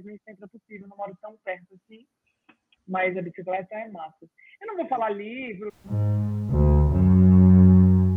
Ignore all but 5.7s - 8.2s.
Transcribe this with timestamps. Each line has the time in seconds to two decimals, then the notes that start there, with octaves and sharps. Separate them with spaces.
5.87 G#2
6.51 D2
6.93 F#2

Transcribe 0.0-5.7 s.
nem sempre é possível. Não moro tão perto assim. Mas a bicicleta é massa. Eu não vou falar livro,